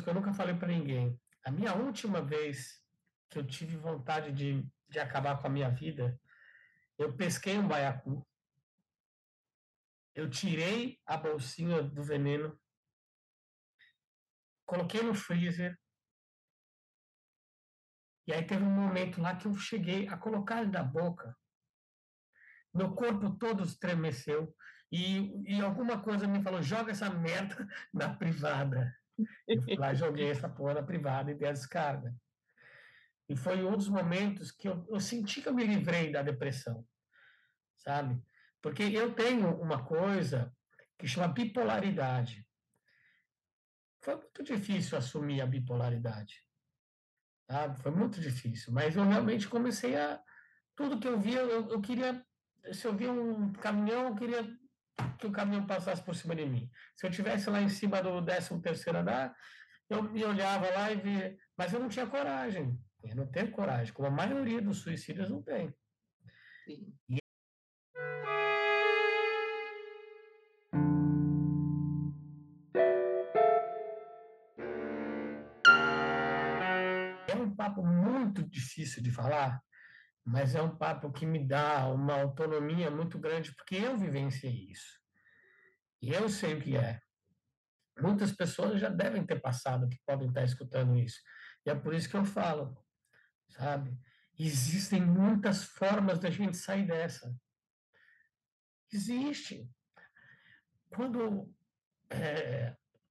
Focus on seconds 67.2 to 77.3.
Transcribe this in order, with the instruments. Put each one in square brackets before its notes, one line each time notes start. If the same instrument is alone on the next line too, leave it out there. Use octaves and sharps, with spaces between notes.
[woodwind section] D3 B4
[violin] G#4 [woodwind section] E5 D6 D#6
[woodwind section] A4
[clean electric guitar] F2 D3
F#4 B4 C#5 D5 E5
G#4 A4 E5 F5
[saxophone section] D2 A#2
[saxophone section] D#2 C#3 [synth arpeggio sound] F6
[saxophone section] F#3